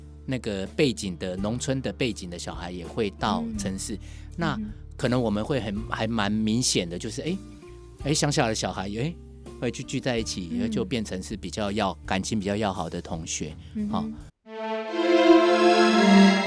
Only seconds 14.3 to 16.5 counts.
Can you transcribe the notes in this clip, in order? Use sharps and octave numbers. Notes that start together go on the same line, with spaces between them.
A3
E4 F4 C5
A3 F4 F5 E6 G#6
G3 E5 A#5 G#6 C7